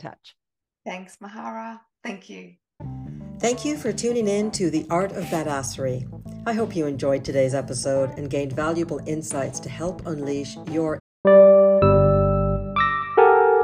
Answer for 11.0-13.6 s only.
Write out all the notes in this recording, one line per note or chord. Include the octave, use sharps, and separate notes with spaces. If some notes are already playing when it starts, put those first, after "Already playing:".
G3 D5
G1 G3 E6
D6 E6 A#6
G4 A4 A#4 F#5 G#5 A5